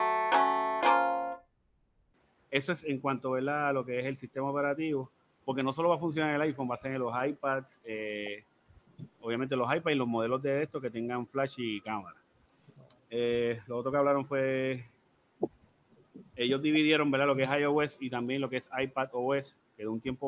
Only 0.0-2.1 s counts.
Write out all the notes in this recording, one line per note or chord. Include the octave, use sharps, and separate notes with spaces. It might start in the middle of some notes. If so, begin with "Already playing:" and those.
Already playing: F#3 A3
F#3 A3 C#4
F3 A#3 C#4 F4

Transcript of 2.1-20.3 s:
eso es en cuanto a lo que es el sistema operativo, porque no solo va a funcionar en el iPhone, va a estar en los iPads, eh, obviamente los iPads y los modelos de esto que tengan flash y cámara. Eh, lo otro que hablaron fue ellos dividieron ¿verdad? lo que es iOS y también lo que es iPad OS, que de un tiempo